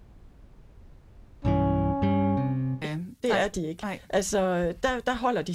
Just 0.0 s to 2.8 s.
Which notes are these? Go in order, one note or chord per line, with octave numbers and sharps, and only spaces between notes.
B1 G2 E3 C#4
G2 G3
C3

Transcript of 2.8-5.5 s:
øh, det nej, er de ikke. Nej. Altså, der, der holder de